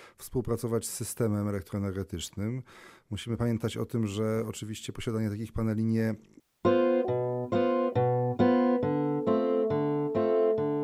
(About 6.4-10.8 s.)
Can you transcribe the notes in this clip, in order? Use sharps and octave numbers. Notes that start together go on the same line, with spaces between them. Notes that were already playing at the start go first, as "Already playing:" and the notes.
B3 F4 C5
B2
B3 F4 C5
B2
B3 F4 C5
D3
A3 C4 F4
D3
A3 C4 F4
D3